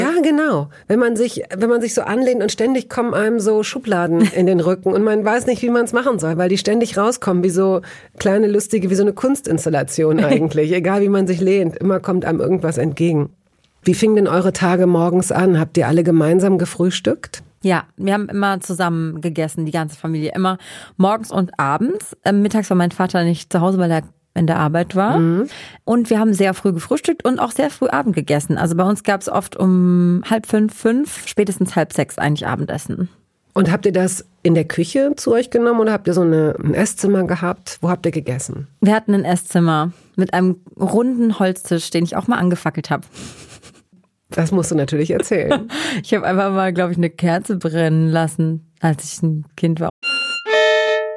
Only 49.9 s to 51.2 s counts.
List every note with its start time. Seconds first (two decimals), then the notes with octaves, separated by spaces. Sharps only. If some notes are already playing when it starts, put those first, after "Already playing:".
50.04 F6
50.47 A4 D#5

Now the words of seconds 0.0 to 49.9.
ja genau, wenn man sich, wenn man sich so anlehnt und ständig kommen einem so Schubladen in den Rücken und man weiß nicht, wie man es machen soll, weil die ständig rauskommen, wie so kleine lustige, wie so eine Kunstinstallation eigentlich. Egal wie man sich lehnt, immer kommt einem irgendwas entgegen. Wie fingen denn eure Tage morgens an? Habt ihr alle gemeinsam gefrühstückt? Ja, wir haben immer zusammen gegessen, die ganze Familie, immer morgens und abends. Ähm, mittags war mein Vater nicht zu Hause, weil er in der Arbeit war. Und wir haben sehr früh gefrühstückt und auch sehr früh Abend gegessen. Also bei uns gab es oft um halb fünf, fünf, spätestens halb sechs eigentlich Abendessen. Und habt ihr das in der Küche zu euch genommen oder habt ihr so eine, ein Esszimmer gehabt? Wo habt ihr gegessen? Wir hatten ein Esszimmer mit einem runden Holztisch, den ich auch mal angefackelt habe. Das musst du natürlich erzählen. Ich habe einfach mal, glaube ich, eine Kerze brennen lassen, als ich ein Kind war